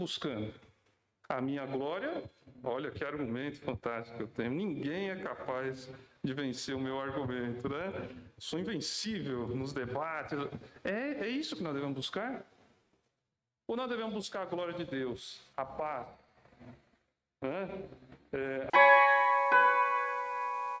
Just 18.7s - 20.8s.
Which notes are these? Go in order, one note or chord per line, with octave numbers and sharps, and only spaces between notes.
C#5 G#5 A#5 B5
B4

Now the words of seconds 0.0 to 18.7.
buscando? A minha glória, olha que argumento fantástico eu tenho. Ninguém é capaz de vencer o meu argumento, né? Sou invencível nos debates. É, é isso que nós devemos buscar? Ou nós devemos buscar a glória de Deus, a paz, né? é,